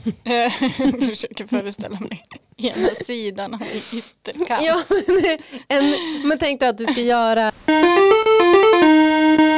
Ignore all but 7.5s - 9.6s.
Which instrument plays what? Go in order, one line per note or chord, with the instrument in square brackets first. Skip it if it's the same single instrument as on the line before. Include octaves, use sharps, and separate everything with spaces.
[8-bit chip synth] D#4
F4
G4
A4
A4
F4
G4
A4
F4
D#4
D#4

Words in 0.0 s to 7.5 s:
Jag försöker föreställa mig ena sidan av en ytterkant. Ja, men, en, men tänk dig att du ska göra